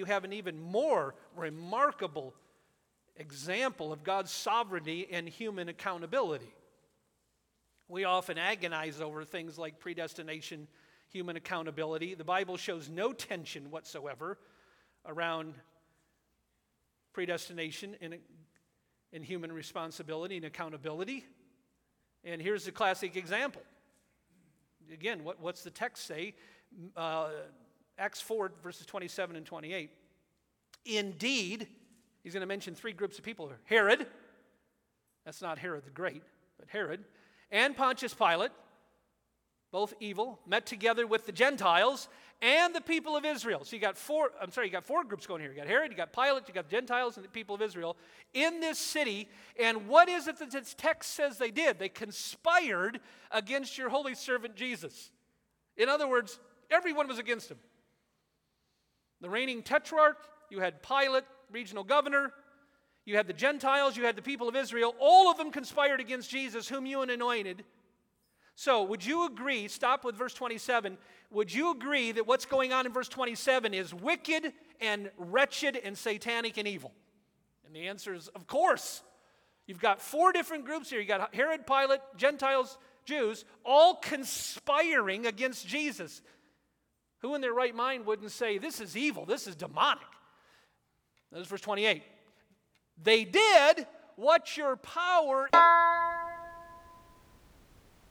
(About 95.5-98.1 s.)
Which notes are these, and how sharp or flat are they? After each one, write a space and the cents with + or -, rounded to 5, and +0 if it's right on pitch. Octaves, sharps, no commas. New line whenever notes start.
E4 +45